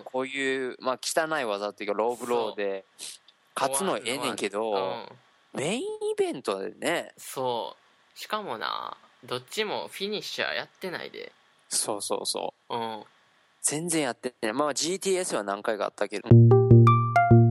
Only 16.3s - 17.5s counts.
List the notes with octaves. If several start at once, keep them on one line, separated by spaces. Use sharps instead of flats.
A#2
G4
A#2
D6
F5
A#2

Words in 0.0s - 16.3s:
こういう、まあ汚い技っていうかローブローで、勝つのはええねんけど、うん。メインイベントでね、そう。しかもなどっちもフィニッシャーやってないで。そうそうそう。うん。全然やってない。まあ GTS は何回かあったけど。